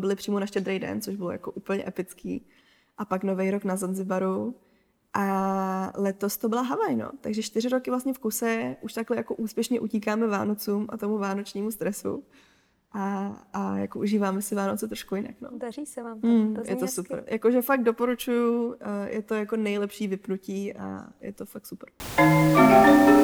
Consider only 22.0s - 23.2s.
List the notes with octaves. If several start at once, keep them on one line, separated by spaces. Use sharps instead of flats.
D#3 D#4 C#5 F5 A5
A3 C4 F#4 E5 D6
G4 E5 G5
D4 C#5
D4 G#4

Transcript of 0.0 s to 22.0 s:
byli přímo na štědrý den, což bylo jako úplně epický a pak nový rok na Zanzibaru. A letos to byla Havaj, no. Takže čtyři roky vlastně v kuse už takhle jako úspěšně utíkáme Vánocům a tomu vánočnímu stresu. A, a jako užíváme si Vánoce trošku jinak, no. Daří se vám to. Mm, to je to super. Jakože fakt doporučuju, eh, je to jako nejlepší vypnutí a je to fakt super.